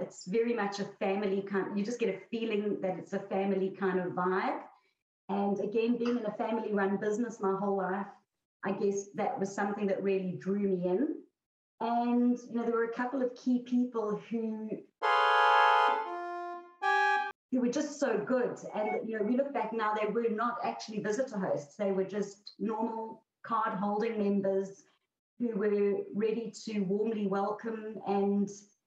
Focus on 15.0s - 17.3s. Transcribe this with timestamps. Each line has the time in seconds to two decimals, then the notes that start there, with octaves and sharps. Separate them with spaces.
15.02 G#4 A4 B4 C#5 F5 C6
16.06 F4
16.82 G4 G5 G#5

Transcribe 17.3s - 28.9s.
who were just so good. And you know, we look back now, they were not actually visitor hosts. They were just normal card-holding members who were ready to warmly welcome and